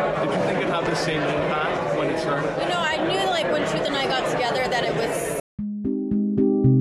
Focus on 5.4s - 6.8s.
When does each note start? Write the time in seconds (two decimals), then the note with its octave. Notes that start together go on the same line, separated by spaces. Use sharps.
5.59 G#3
5.85 C4 D#4 G4
6.11 G#3
6.38 C4 D#4 G4
6.64 C3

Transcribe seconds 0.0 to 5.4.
Did you think it'd have the same impact when it started? You know, I knew like when Truth and I got together that it was